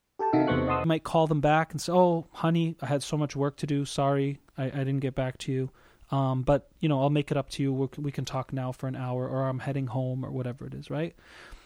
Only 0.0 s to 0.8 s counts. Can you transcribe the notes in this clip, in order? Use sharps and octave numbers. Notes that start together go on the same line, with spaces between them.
G4 A4 G5 A5
C3 D#3 D#4 F#4 E5 F5
E2 C3 B3 C5 C#6 F#6
D#5 F#5 A5 C6 D#6 E6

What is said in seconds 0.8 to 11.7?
might call them back and say, "Oh, honey, I had so much work to do. Sorry, I, I didn't get back to you. Um, but you know, I'll make it up to you. we we can talk now for an hour, or I'm heading home, or whatever it is." Right?